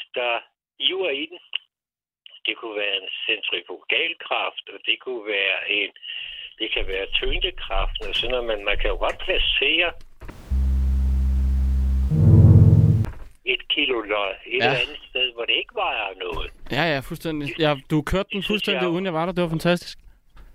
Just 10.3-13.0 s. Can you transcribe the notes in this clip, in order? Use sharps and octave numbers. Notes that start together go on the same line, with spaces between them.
C2
F#1 A2 D#3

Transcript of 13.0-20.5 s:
et kilo løg et Ja. eller andet sted, hvor det ikke vejer noget. Ja, ja, fuldstændig. Ja, du kørte den fuldstændig, jeg- uden jeg var der. Det var fantastisk.